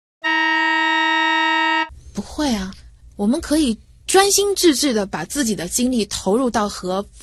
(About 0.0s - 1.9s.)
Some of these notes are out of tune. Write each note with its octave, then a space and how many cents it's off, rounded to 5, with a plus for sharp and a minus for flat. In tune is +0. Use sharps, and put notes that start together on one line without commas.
E4 -35 A#5 +0